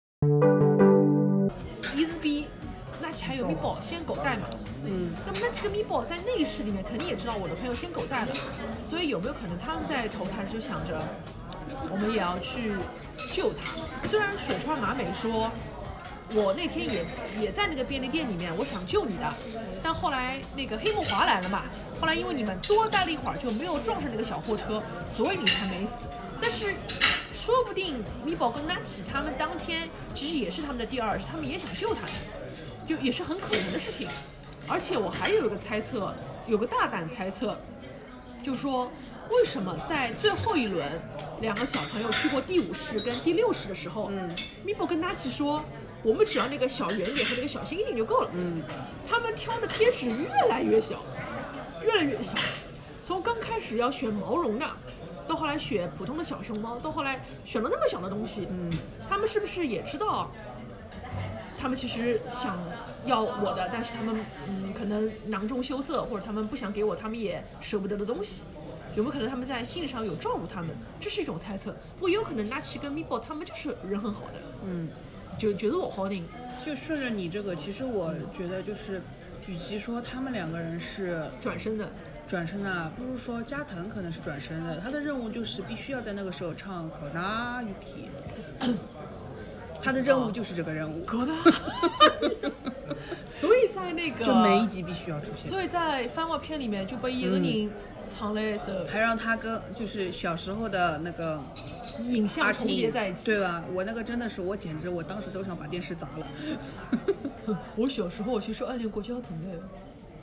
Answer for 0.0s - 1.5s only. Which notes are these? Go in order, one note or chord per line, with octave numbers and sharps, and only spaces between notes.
D3
G3 D4 G4 B4
D3
G3 D4 G4 B4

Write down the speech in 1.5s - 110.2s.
伊兹比、拉起还有米宝先狗带嘛，嗯，那么那几个米宝在那一世里面肯定也知道我的朋友先狗带了，所以有没有可能他们在投胎就想着，我们也要去救他？虽然水川麻美说。我那天也也在那个便利店里面，我想救你的，但后来那个黑木华来了嘛，后来因为你们多待了一会儿，就没有撞上那个小货车，所以你才没死。但是说不定米宝跟纳奇他们当天其实也是他们的第二，是他们也想救他们，就也是很可能的事情。而且我还有一个猜测，有个大胆猜测，就说为什么在最后一轮两个小朋友去过第五世跟第六世的时候，嗯，米宝跟纳奇说。我们只要那个小圆点和那个小星星就够了。嗯，他们挑的贴纸越来越小，越来越小。从刚开始要选毛绒的，到后来选普通的小熊猫，到后来选了那么小的东西。嗯，他们是不是也知道？他们其实想要我的，但是他们嗯可能囊中羞涩，或者他们不想给我他们也舍不得的东西。有没有可能他们在心理上有照顾他们？这是一种猜测。不过也有可能纳奇跟米宝他们就是人很好的。嗯，就就是老好人。就顺着你这个，其实我觉得就是，与其说他们两个人是转身的，转身啊，不如说加藤可能是转身的，他的任务就是必须要在那个时候唱《可那 Yuki》，他的任务就是这个任务，可的。所以在那个就每一集必须要出现，所以在番外篇里面就被一个人唱了一首还让他跟就是小时候的那个影像重叠在一起。对吧？我那个真的是，我简直我当时都想把电视砸了， 我小时候其实暗恋过加藤的，